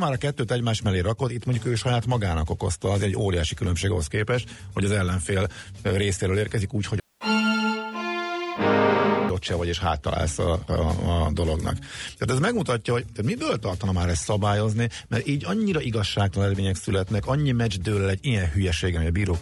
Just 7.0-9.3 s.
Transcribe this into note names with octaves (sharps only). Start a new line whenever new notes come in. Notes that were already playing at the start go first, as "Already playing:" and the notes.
A3 A4 F6
F4
G#2 C3 D#3 G3 G#3 A#3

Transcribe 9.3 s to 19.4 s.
ott se vagy, és háttalálsz a, a, a dolognak. Tehát ez megmutatja, hogy tehát miből tartana már ezt szabályozni, mert így annyira igazságtalan eredmények születnek, annyi meccs dől egy ilyen hülyeség, hogy a bírók